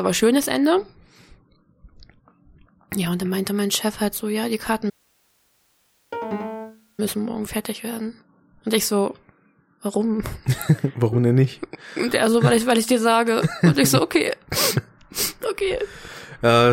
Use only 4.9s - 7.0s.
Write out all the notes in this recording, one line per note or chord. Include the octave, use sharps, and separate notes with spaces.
A#4
A3
G#3
A3